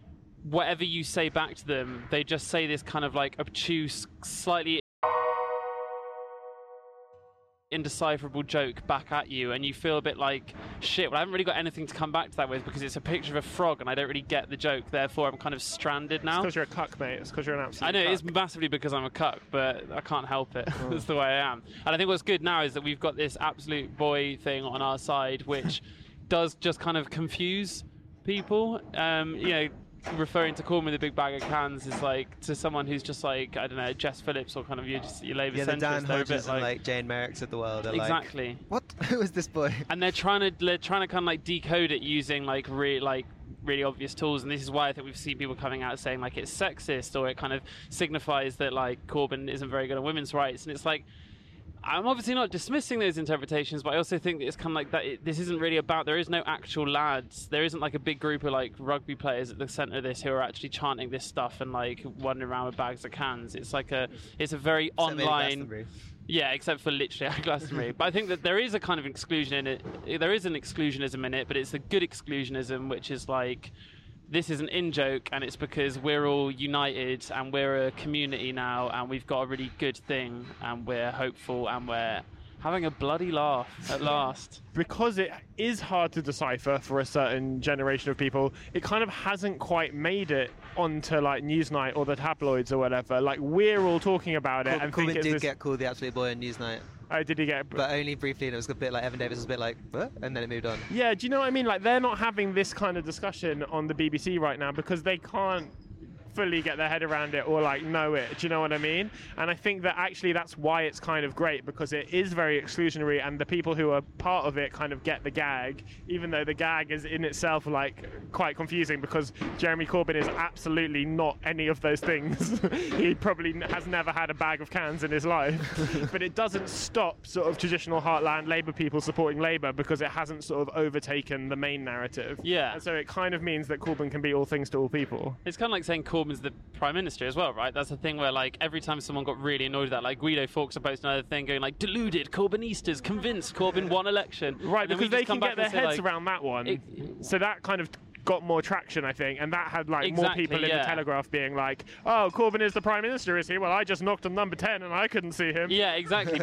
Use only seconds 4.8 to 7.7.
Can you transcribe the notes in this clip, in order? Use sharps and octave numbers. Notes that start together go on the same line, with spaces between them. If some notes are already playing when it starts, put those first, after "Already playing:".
B4 D#5 F#5 A#5 C6 C#6